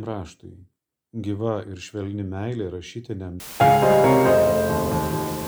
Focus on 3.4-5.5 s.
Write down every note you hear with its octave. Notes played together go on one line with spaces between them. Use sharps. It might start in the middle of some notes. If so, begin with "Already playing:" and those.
C#2 F5 G#5
G3 C5 D#5
C3 A#4 C#5
F1 C5 D#5
F1
D#2
D#2
D#2